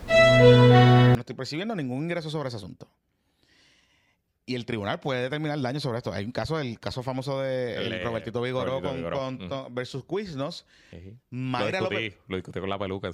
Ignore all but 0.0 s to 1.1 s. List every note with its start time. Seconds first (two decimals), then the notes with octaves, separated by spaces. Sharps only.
0.10 B2 A3 E5
0.42 B4
0.72 F#4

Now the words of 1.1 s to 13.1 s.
no estoy percibiendo ningún ingreso sobre ese asunto. Y el tribunal puede determinar el daño sobre esto. Hay un caso, el caso famoso de El Robertito Vigoró con, con- Mm. con- versus Quiznos. Lo Mayra discutí, López, lo discutí con la peluca en